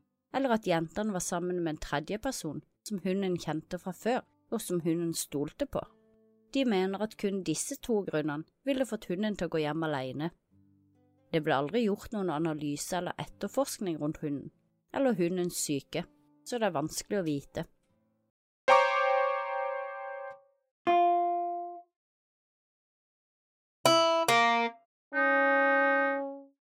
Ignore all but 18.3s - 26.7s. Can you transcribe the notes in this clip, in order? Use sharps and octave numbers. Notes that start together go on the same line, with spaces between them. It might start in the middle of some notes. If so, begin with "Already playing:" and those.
C5 C#5 G5 A#5 C#6 D6
F4
E4
A#3
C#4 D#4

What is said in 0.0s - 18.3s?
eller at jentene var sammen med en tredjeperson som hunden kjente fra før, og som hunden stolte på. De mener at kun disse to grunnene ville fått hunden til å gå hjem alene. Det ble aldri gjort noen analyse eller etterforskning rundt hunden, eller hundens syke, så det er vanskelig å vite.